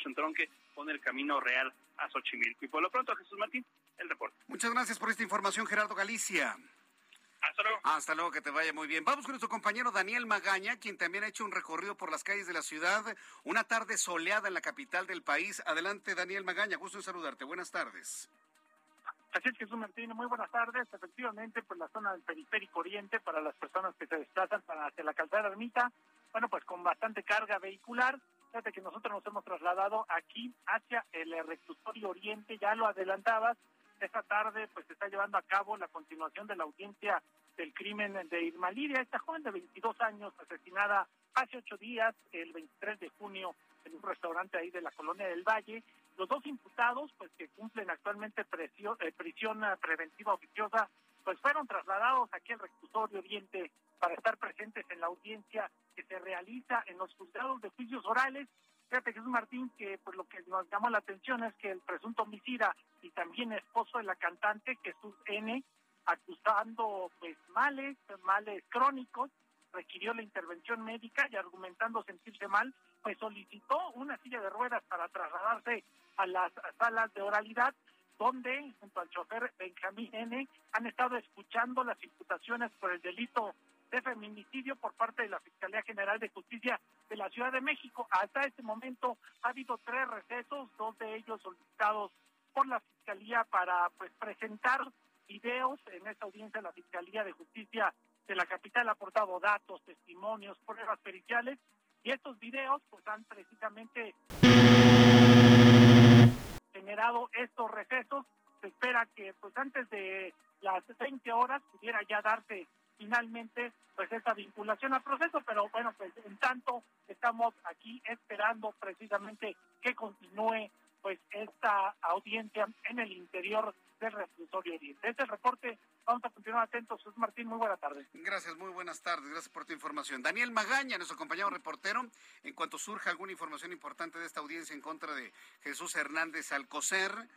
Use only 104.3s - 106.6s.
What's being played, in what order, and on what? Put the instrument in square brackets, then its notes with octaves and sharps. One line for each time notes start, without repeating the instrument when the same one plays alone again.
[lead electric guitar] A#2 B3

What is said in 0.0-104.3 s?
a su entronque con el camino real a Xochimilco. Y por lo pronto, Jesús Martín, el reporte. Muchas gracias por esta información, Gerardo Galicia. Hasta luego. Hasta luego, que te vaya muy bien. Vamos con nuestro compañero Daniel Magaña, quien también ha hecho un recorrido por las calles de la ciudad. Una tarde soleada en la capital del país. Adelante, Daniel Magaña. Gusto en saludarte. Buenas tardes. Así es, Jesús Martín, muy buenas tardes. Efectivamente, pues la zona del periférico oriente para las personas que se desplazan para hacia la calzada ermita, bueno, pues con bastante carga vehicular. Fíjate que nosotros nos hemos trasladado aquí hacia el reclusorio oriente, ya lo adelantabas. Esta tarde, pues se está llevando a cabo la continuación de la audiencia del crimen de Irma Lidia, esta joven de 22 años asesinada hace ocho días, el 23 de junio, en un restaurante ahí de la colonia del Valle. Los dos imputados, pues que cumplen actualmente presión, eh, prisión preventiva oficiosa, pues fueron trasladados aquí al reclusorio Oriente para estar presentes en la audiencia que se realiza en los juzgados de juicios orales. Fíjate, Jesús Martín, que pues lo que nos llamó la atención es que el presunto homicida y también esposo de la cantante, Jesús N., acusando pues males, males crónicos, requirió la intervención médica y argumentando sentirse mal, pues solicitó una silla de ruedas para trasladarse a las salas de oralidad, donde junto al chofer Benjamín N han estado escuchando las imputaciones por el delito de feminicidio por parte de la Fiscalía General de Justicia de la Ciudad de México. Hasta este momento ha habido tres recesos, dos de ellos solicitados por la Fiscalía para pues presentar videos en esta audiencia la Fiscalía de Justicia de la capital ha aportado datos, testimonios, pruebas periciales y estos videos pues han precisamente